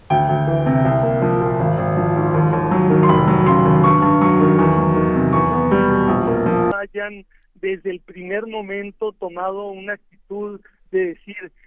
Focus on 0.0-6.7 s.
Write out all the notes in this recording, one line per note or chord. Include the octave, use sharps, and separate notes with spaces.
D2 G5
D2
E3
C3
C2
A#3
F3
A#2
G#1
G#1
F3
G#2
D#2
D#2
F#3
D#3
C6
F1 B5
F#3
C#3 C6
D#2
G2 C#6
G2
F#3 C#6
D#3
E2
F#3
D#3
C3
E2 C#6
B3
G3
B2
A#1
A#3
F3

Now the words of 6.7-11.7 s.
hayan desde el primer momento tomado una actitud de decir,